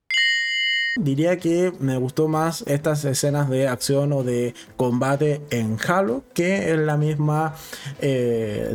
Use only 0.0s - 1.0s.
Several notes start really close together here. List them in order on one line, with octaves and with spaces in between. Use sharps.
C7 F#7 A#6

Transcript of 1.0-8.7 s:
diría que me gustó más estas escenas de acción o de combate en Halo que en la misma eh,